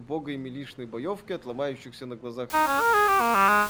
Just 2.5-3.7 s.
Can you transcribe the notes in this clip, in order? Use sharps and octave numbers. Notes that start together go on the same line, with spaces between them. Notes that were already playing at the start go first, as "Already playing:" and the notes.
D#4
C#4
A#4
G#4
G4
A#3
G3
G#3